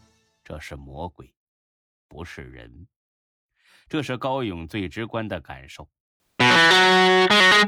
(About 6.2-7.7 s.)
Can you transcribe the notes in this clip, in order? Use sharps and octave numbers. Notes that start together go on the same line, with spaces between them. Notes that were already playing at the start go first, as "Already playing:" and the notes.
B2
F#3
E3
F#3
G#3
F#3
G#3